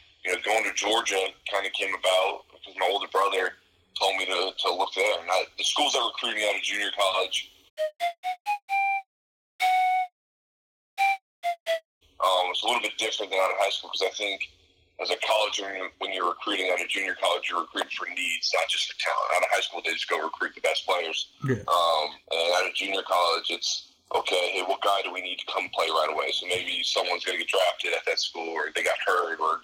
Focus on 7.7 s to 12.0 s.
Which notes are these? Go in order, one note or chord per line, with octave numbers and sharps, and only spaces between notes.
D#5
F5
F#5
G#5
G5
F#5
G5
F5
E5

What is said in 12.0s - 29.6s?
um, was a little bit different than out of high school because I think as a college when you're recruiting out of junior college, you're recruiting for needs, not just for talent. Out of high school, they just go recruit the best players. Yeah. Um, and out of junior college, it's okay, hey, what guy do we need to come play right away? So maybe someone's going to get drafted at that school, or they got hurt, or